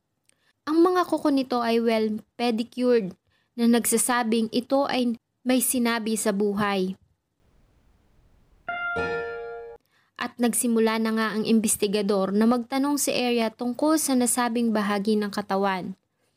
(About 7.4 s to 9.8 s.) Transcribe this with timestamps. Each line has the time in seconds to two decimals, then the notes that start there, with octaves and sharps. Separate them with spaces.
8.69 F5
8.96 A#4 D5 G#5